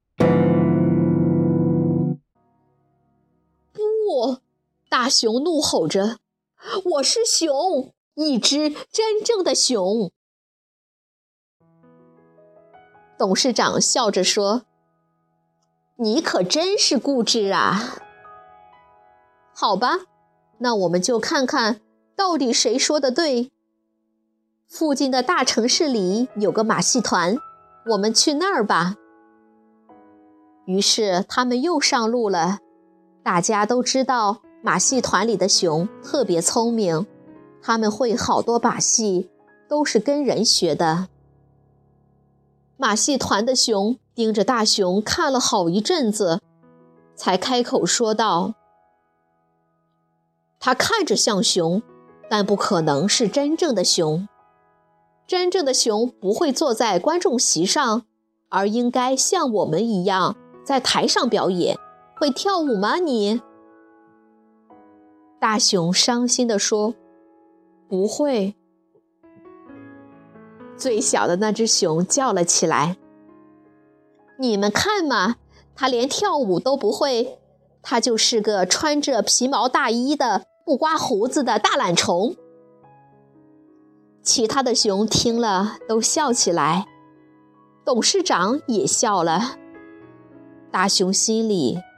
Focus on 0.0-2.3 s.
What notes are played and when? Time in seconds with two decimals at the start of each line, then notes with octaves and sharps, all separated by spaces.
0.20 G#2 D3 E3 F3 B3